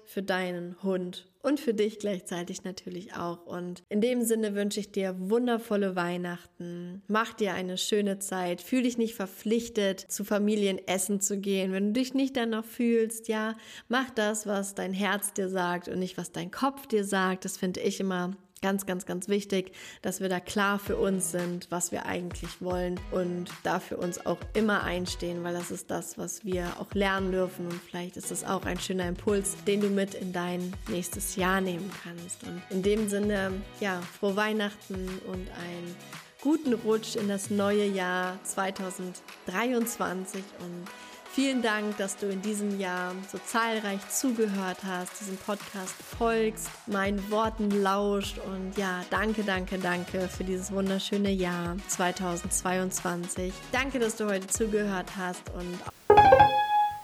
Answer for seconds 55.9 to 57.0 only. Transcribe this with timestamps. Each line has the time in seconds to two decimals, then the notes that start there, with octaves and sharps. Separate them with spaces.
56.10 G#4
56.17 G#5
56.25 G5
56.32 C5
56.39 G#5